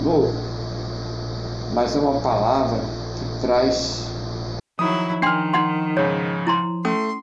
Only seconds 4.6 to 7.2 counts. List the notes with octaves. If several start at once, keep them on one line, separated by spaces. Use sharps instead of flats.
D#3 F3 F#3 E4 D#6
D#3 D4 G5 C6 F6 C7
D#4 F#5 C6
G#2 C#3 C#5
E4 A#5 C6
A3 C#4 C6 D#6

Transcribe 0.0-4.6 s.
novo. Mas é uma palavra que traz